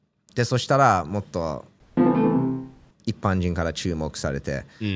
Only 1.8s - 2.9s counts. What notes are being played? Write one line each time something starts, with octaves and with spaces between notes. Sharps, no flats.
F3
E3
A3
E3
C3